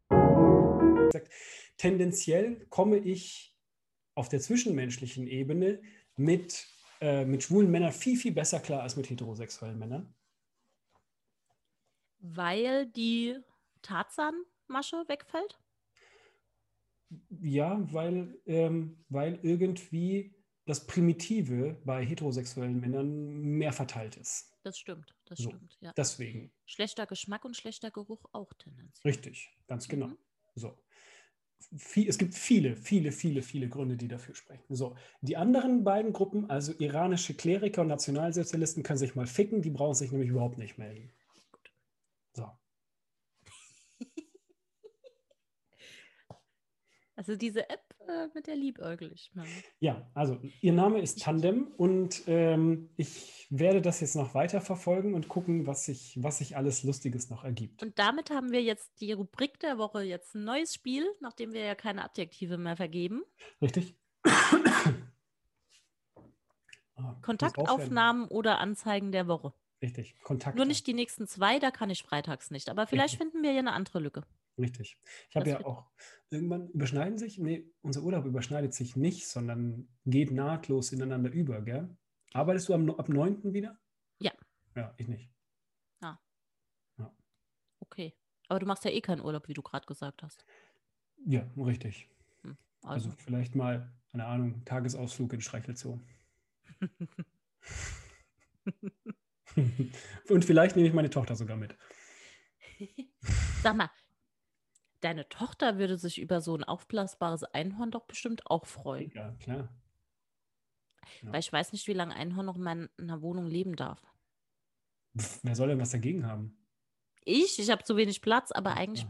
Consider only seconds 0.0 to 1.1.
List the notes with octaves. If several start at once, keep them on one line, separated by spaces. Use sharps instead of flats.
E1 D#2 C#3 F#3 G#4
E4
F#4
E4
A#4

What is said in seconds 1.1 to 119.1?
gesagt, tendenziell komme ich auf der zwischenmenschlichen Ebene mit, äh, mit schwulen Männern viel, viel besser klar als mit heterosexuellen Männern. Weil die Tarzanmasche wegfällt? Ja, weil, ähm, weil irgendwie das Primitive bei heterosexuellen Männern mehr verteilt ist. Das stimmt, das so, stimmt, ja. Deswegen. Schlechter Geschmack und schlechter Geruch auch tendenziell. Richtig, ganz genau. Mhm. So. Viel, es gibt viele, viele, viele, viele Gründe, die dafür sprechen. So, die anderen beiden Gruppen, also iranische Kleriker und Nationalsozialisten, können sich mal ficken, die brauchen sich nämlich überhaupt nicht melden. Gut. So. Also diese App äh, mit der liebäugel ich mal. Ja, also ihr Name ist Tandem und ähm, ich werde das jetzt noch weiter verfolgen und gucken, was sich, was sich alles Lustiges noch ergibt. Und damit haben wir jetzt die Rubrik der Woche, jetzt ein neues Spiel, nachdem wir ja keine Adjektive mehr vergeben. Richtig. ah, Kontaktaufnahmen oder Anzeigen der Woche. Richtig, Kontakt. Nur nicht die nächsten zwei, da kann ich freitags nicht. Aber vielleicht Richtig. finden wir hier eine andere Lücke. Richtig. Ich habe ja auch, irgendwann überschneiden sich, nee, unser Urlaub überschneidet sich nicht, sondern geht nahtlos ineinander über, gell? Arbeitest du am, ab 9. wieder? Ja. Ja, ich nicht. Ah. Okay. Aber du machst ja eh keinen Urlaub, wie du gerade gesagt hast. Ja, richtig. Hm, also. also. vielleicht mal, keine Ahnung, Tagesausflug in Streichelzoo. Und vielleicht nehme ich meine Tochter sogar mit. Sag mal, deine Tochter würde sich über so ein aufblasbares Einhorn doch bestimmt auch freuen. Ja, klar. Ja. Weil ich weiß nicht, wie lange Einhorn noch in meiner Wohnung leben darf. Pff, wer soll denn was dagegen haben? Ich, ich habe zu wenig Platz, aber eigentlich ja.